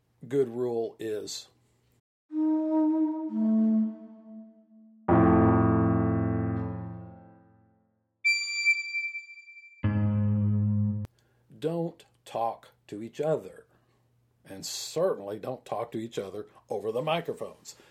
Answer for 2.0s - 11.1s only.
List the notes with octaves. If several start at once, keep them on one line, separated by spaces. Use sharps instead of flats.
D#4
A3
F2 A2
D7
G#2